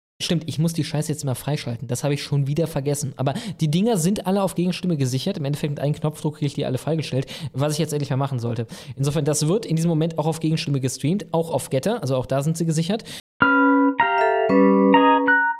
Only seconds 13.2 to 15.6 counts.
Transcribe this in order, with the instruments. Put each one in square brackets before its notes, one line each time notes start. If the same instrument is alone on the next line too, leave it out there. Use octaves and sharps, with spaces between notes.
[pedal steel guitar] C#4 B4 F6
G4 F5 A#5
[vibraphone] A4 E5
[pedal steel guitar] G3 [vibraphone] C#4 B4
[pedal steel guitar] G#4 D#5 A#5
A#5 F#6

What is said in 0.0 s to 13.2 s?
Stimmt, ich muss die Scheiße jetzt mal freischalten. Das habe ich schon wieder vergessen. Aber die Dinger sind alle auf Gegenstimme gesichert. Im Endeffekt mit einem Knopfdruck kriege ich die alle freigestellt, was ich jetzt endlich mal machen sollte. Insofern, das wird in diesem Moment auch auf Gegenstimme gestreamt, auch auf Getter, also auch da sind sie gesichert.